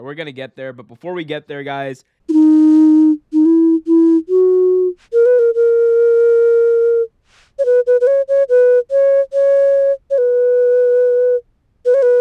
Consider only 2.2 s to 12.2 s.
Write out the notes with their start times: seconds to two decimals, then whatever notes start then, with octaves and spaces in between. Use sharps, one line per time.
2.29 E4
2.33 D#4
3.33 D#4
3.45 E4
3.87 E4
4.29 F#4
5.13 A#4
5.26 B4
5.39 A#4
5.55 A#4
7.59 C#5
7.65 B4
7.87 B4
8.01 B4
8.07 C#5
8.28 C#5
8.49 B4
8.91 C#5
9.33 C#5
10.11 C#5
10.18 B4
11.86 B4
11.94 C#5
12.02 B4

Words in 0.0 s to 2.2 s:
We're gonna get there. But before we get there, guys,